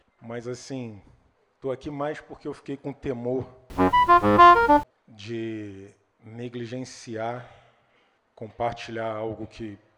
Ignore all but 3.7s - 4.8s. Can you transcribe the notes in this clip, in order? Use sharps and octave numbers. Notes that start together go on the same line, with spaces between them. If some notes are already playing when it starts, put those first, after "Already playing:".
F#2
B5
F4
G#2
F4
A#4
D4